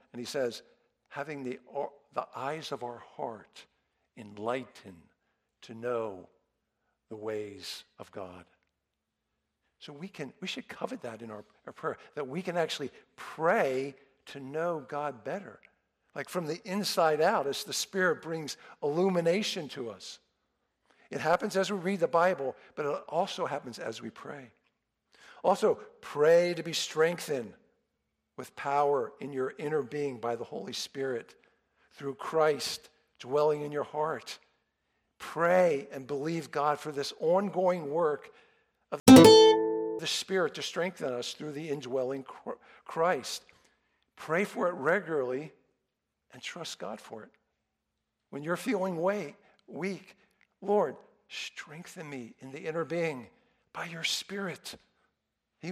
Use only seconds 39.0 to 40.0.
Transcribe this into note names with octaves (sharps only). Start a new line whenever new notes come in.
C4
E3
A4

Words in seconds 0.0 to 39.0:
and he says, having the, uh, the eyes of our heart enlightened to know the ways of God. So we can we should covet that in our, our prayer, that we can actually pray to know God better. Like from the inside out, as the Spirit brings illumination to us. It happens as we read the Bible, but it also happens as we pray. Also, pray to be strengthened with power in your inner being by the Holy Spirit through Christ dwelling in your heart. Pray and believe God for this ongoing work of